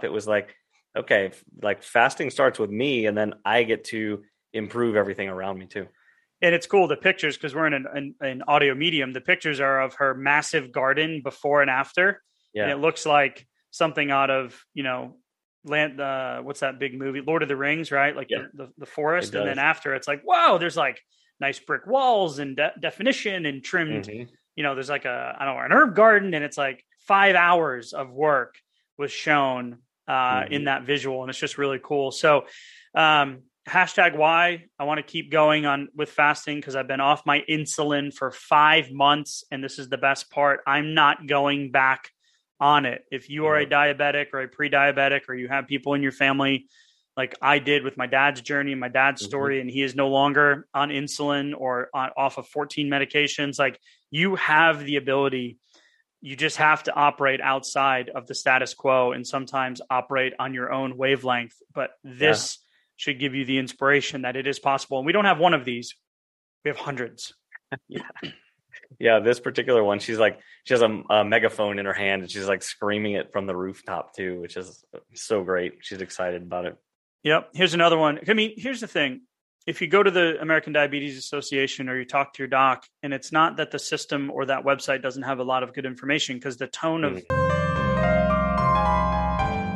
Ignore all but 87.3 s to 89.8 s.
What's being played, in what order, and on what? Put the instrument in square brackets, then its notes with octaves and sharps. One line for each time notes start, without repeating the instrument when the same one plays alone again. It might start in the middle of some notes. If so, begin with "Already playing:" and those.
Already playing: [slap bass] F2 C3 D#3 G3 [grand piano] C5
[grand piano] D5
[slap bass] C2 C3 F3 [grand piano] C5
[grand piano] D#5
F5
D6
[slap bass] C2 C3 F3 [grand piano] C6
[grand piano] G#5
B5
G#5
[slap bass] G1 F2 D3 [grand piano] G5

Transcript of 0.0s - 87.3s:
it was like okay like fasting starts with me and then i get to improve everything around me too and it's cool the pictures because we're in an, an, an, audio medium the pictures are of her massive garden before and after yeah. and it looks like something out of you know land uh what's that big movie lord of the rings right like yeah. the, the, the, forest and then after it's like wow there's like nice brick walls and de- definition and trimmed mm-hmm. you know there's like a i don't know an herb garden and it's like five hours of work was shown uh mm-hmm. in that visual and it's just really cool so um hashtag why i want to keep going on with fasting because i've been off my insulin for five months and this is the best part i'm not going back on it. If you are a diabetic or a pre-diabetic or you have people in your family like I did with my dad's journey and my dad's mm-hmm. story and he is no longer on insulin or on, off of 14 medications like you have the ability. You just have to operate outside of the status quo and sometimes operate on your own wavelength. But this yeah. should give you the inspiration that it is possible. And we don't have one of these. We have hundreds. Yeah yeah, this particular one, she's like she has a, a, megaphone in her hand and she's like screaming it from the rooftop too, which is so great. She's excited about it. Yep. Here's another one. I mean, here's the thing. If you go to the American Diabetes Association or you talk to your doc, and it's not that the system or that website doesn't have a lot of good information, because the tone mm-hmm. of